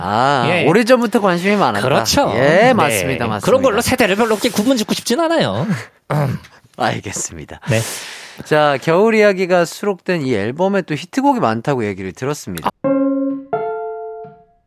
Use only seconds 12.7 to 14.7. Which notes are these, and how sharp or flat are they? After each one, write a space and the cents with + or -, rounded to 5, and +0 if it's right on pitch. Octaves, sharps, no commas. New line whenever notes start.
C#4 -15 C5 +25
A4 +0 F5 -15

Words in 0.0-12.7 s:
아, 예. 오래전부터 관심이 많았다. 그렇죠. 예, 네. 맞습니다, 맞습니다. 그런 걸로 세대를 별로 이렇게 구분 짓고 싶진 않아요. 알겠습니다. 네. 자, 겨울 이야기가 수록된 이 앨범에 또 히트곡이 많다고 얘기를 들었습니다.